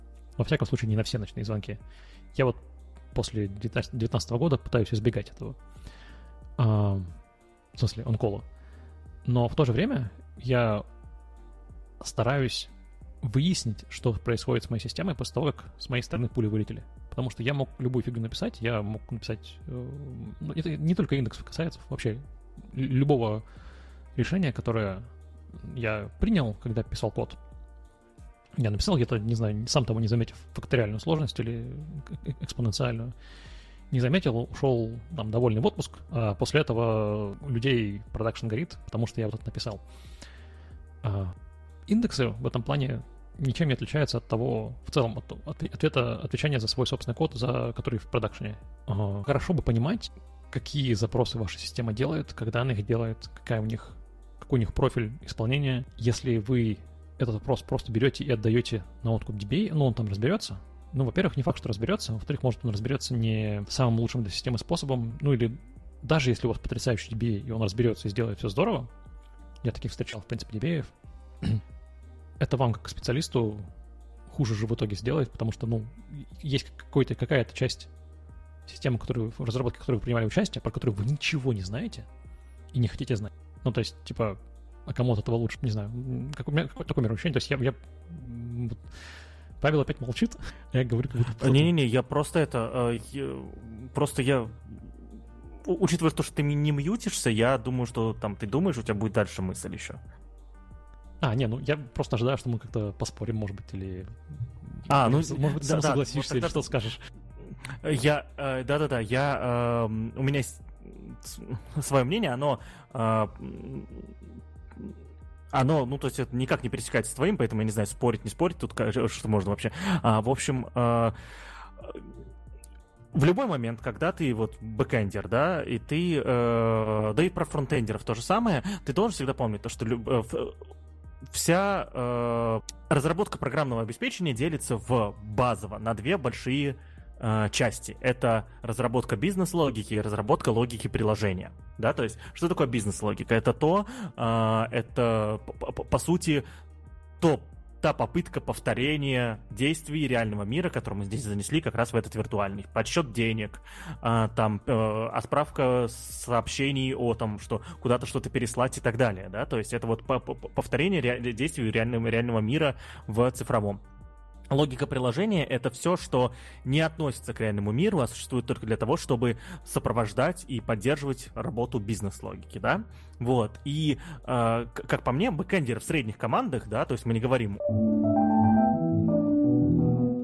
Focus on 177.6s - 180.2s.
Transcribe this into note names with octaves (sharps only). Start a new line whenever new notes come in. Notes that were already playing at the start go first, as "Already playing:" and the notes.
Already playing: D5
A2
D4
A2 E5
G5
A3
A5
A2
G5
B3 E5
E3
A2
D4 D5
D4
B2
E2
B2
B3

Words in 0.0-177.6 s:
Во всяком случае, не на все ночные звонки. Я вот после 2019 года пытаюсь избегать этого. А, в смысле, онкола. Но в то же время я стараюсь выяснить, что происходит с моей системой после того, как с моей стороны пули вылетели. Потому что я мог любую фигню написать, я мог написать... Э, ну, это не только индекс касается, вообще любого решения, которое я принял, когда писал код. Я написал где-то, не знаю, сам того не заметив, факториальную сложность или экспоненциальную. Не заметил, ушел там довольный в отпуск, а после этого людей продакшн горит, потому что я вот это написал. А индексы в этом плане ничем не отличаются от того, в целом, от, от ответа, отвечания за свой собственный код, за который в продакшене. Ага. Хорошо бы понимать, какие запросы ваша система делает, когда она их делает, какая у них, какой у них профиль исполнения. Если вы этот запрос просто берете и отдаете на откуп DBA, ну, он там разберется. Ну, во-первых, не факт, что разберется. Во-вторых, может, он разберется не самым лучшим для системы способом. Ну, или даже если у вас потрясающий DBA, и он разберется и сделает все здорово, я таких встречал, в принципе, DBA, это вам как специалисту хуже же в итоге сделает, потому что, ну, есть какая-то часть системы, которую, в разработке которой вы принимали участие, про которую вы ничего не знаете и не хотите знать. Ну, то есть, типа, а кому от этого лучше, не знаю. Как, у меня какое такое мироощущение, то есть я, я Павел опять молчит, а я говорю, как будто... Не-не-не, я просто это... Я, просто я... Учитывая то, что ты не мьютишься, я думаю, что там ты думаешь, у тебя будет дальше мысль еще. А, не, ну я просто ожидаю, что мы как-то поспорим, может быть, или... А, ну, может быть, да, да, согласишься вот тогда... или что скажешь? Я, э, да-да-да, я, э, у меня есть свое мнение, оно, э, оно, ну, то есть это никак не пересекается с твоим, поэтому я не знаю, спорить, не спорить, тут что можно вообще. А, в общем, э, в любой момент, когда ты вот бэкэндер, да, и ты, э, да и про фронтендеров то же самое, ты должен всегда помнить то, что люб, э, вся э, разработка программного обеспечения делится в базово на две большие э, части. Это разработка бизнес-логики и разработка логики приложения. Да, то есть, что такое бизнес-логика? Это то, э, это, по, по, сути, то та попытка повторения действий реального мира, который мы здесь занесли как раз в этот виртуальный. Подсчет денег, а, там э, отправка сообщений о том, что куда-то что-то переслать и так далее, да, то есть это вот повторение действий реального, реального мира в цифровом. Логика приложения— это все, что не относится к реальному миру, а существует только для того, чтобы сопровождать и поддерживать работу бизнес-логики, да? Вот. И, э, как по мне, бэкэндеры в средних командах, да, то есть мы не говорим